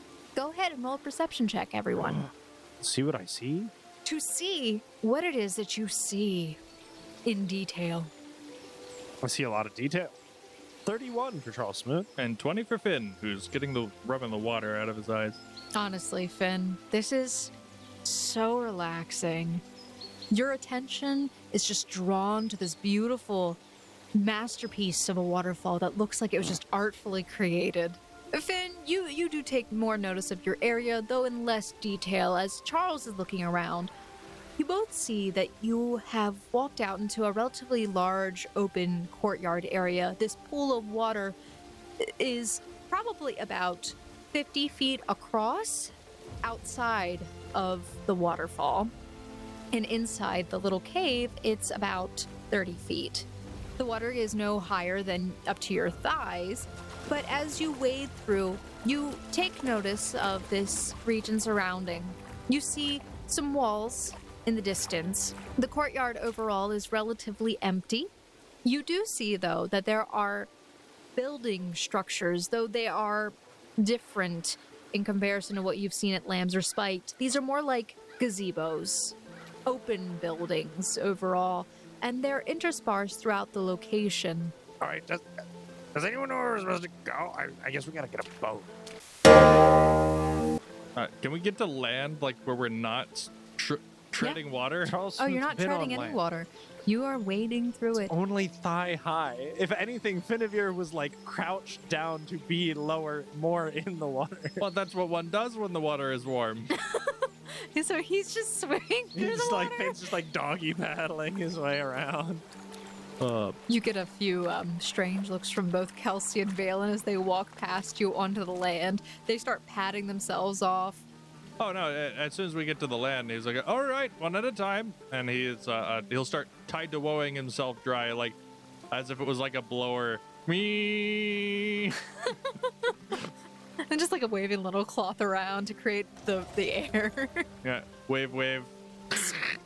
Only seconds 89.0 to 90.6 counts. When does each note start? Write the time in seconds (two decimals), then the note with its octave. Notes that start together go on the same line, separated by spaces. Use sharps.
89.25 D#2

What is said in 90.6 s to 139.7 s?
Uh, can we get to land like where we're not tr- treading water? Charles Oh, you're not treading any land. water. You are wading through it. Only thigh high. If anything, Finavir was like crouched down to be lower, more in the water. Well, that's what one does when the water is warm. So he's just swimming through He's the just like water. Finn's just like doggy paddling his way around. Uh, You get a few um, strange looks from both Kelsey and Valen as they walk past you onto the land. They start patting themselves off. oh no! As soon as we get to the land, he's like, "All right, one at a time," and he's uh, uh, he'll start tied to woeing himself dry, like as if it was like a blower. Me. And just like a waving little cloth around to create the, the air. Yeah, wave, wave.